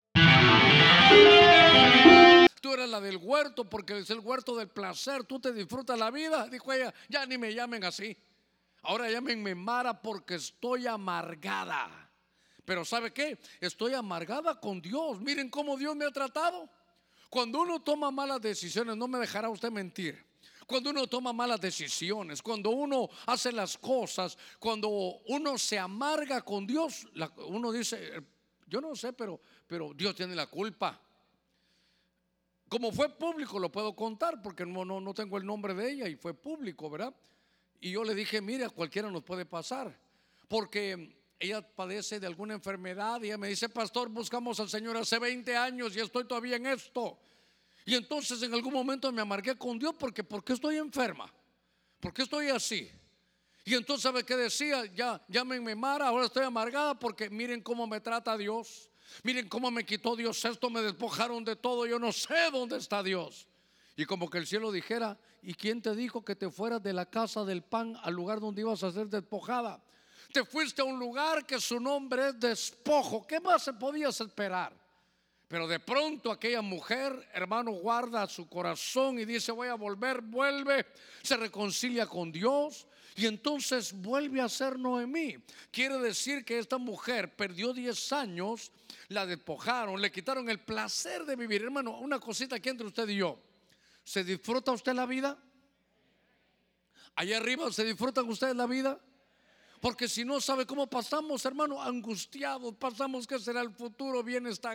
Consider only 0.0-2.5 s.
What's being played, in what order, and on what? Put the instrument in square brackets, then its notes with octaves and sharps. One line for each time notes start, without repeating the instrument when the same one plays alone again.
[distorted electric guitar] E3
C3
B2
A2
C3
D3
E3
F3
C4
[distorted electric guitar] D4 [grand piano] G#4
[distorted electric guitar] F4
F4
E4
E4
C4
B3
C4
[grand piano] F4